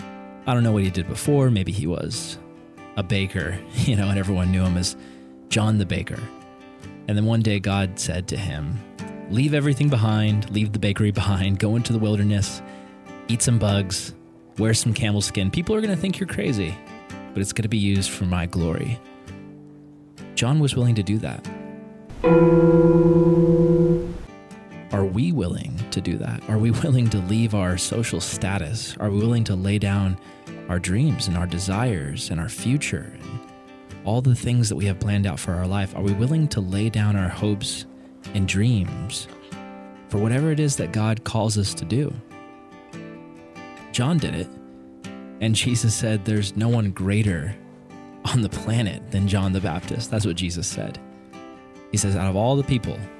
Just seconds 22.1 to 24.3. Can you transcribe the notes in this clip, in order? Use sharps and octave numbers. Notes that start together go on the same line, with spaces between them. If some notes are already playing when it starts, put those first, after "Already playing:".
E3 F3 F#4 B4